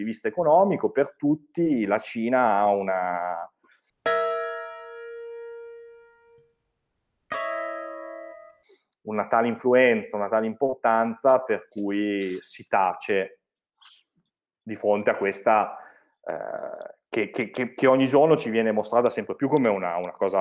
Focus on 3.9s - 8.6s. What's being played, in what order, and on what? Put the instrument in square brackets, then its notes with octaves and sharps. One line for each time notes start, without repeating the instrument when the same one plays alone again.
[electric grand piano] A#4 G#6 A#6 [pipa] E5
[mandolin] E4 C#5 [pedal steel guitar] D#5 E5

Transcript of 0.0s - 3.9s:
vista economico per tutti la Cina ha una,